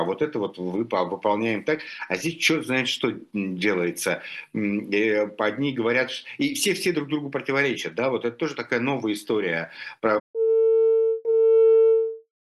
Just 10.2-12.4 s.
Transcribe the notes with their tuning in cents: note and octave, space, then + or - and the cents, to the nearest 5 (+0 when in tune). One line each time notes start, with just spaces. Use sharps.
A4 +35
A4 +35